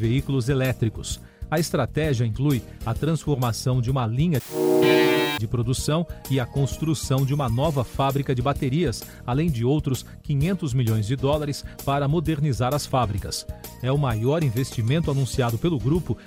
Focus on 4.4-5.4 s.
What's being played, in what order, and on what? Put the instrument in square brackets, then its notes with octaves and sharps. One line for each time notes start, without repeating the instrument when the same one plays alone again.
[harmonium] B2 D#3
[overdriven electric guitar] D3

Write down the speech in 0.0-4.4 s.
veículos elétricos. A estratégia inclui a transformação de uma linha